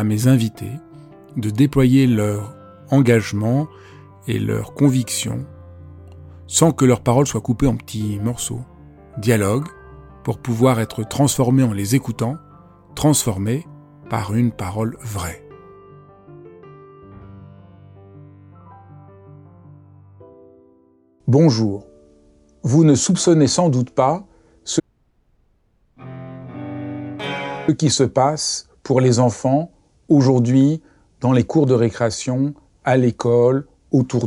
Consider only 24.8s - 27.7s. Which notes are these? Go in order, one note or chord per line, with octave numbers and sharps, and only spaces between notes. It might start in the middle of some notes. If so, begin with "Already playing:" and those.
F2 C3
G2 B2
C#3 F#3 G#3 B4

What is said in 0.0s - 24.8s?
à mes invités de déployer leur engagement et leur conviction sans que leurs paroles soient coupées en petits morceaux. Dialogue pour pouvoir être transformés en les écoutant, transformés par une parole vraie. Bonjour. Vous ne soupçonnez sans doute pas ce